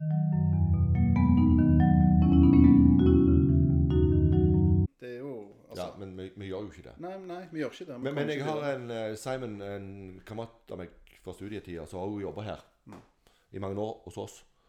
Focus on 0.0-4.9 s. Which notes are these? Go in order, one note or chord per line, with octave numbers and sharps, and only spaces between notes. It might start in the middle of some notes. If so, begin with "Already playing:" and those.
Already playing: D#3
F#3
F#2
E2
B2
F#3 A#3
E2 G#3 B3
D#2 B3 D#4
D#3
F#3
D#2
E2 C#4 E4
C#4 E4
B2 B3 D#4
A#3 C#4
F#3 G#3 B3
E2
F#4
D#2 C#4 E4
C#3
E3
D#2
F#2 D#4 F#4
D#3
F#3 D#4 F#4
F#2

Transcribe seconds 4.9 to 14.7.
Det er jo altså, Ja, men vi, vi gjør jo ikke det. Nei, nei, vi gjør ikke det. Vi Men, men jeg har en eh, Simon, en kamerat av meg fra studietida, som har jo jobba her i mange år hos oss.